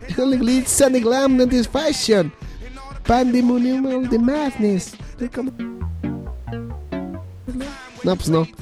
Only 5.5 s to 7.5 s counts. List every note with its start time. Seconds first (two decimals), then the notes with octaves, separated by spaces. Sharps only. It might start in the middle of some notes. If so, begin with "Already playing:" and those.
Already playing: A#2
5.59 F#3 A#3
5.81 E2
6.03 C#3 F#3 A#3 D4
6.26 B1
6.47 A#2 A#3
6.70 D2
6.92 D3 F#3 C#4 E4
7.14 F#2